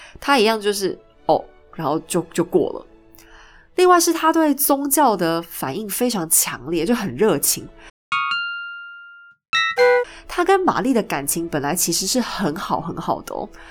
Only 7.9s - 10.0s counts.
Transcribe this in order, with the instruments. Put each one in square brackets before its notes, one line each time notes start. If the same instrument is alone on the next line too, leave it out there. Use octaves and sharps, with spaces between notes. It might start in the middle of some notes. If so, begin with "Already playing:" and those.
[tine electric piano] C#6 D#6 F6
F6
E6 A#6 B6
[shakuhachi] B4 [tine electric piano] G5 C7